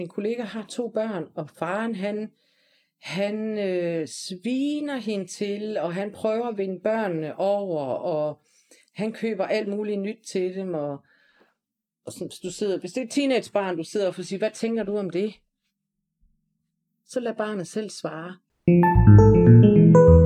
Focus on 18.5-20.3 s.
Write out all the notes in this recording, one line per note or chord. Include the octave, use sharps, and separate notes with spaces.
F3
A5
A1
G#2
A4
F3
A#2
G#3
E3
B4
E2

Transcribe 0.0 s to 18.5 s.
min kollega har to børn, og faren han, han øh, sviner hende til, og han prøver at vinde børnene over, og han køber alt muligt nyt til dem, og, og sådan, du sidder, hvis det er et teenagebarn, du sidder og får sige, hvad tænker du om det? Så lad barnet selv svare.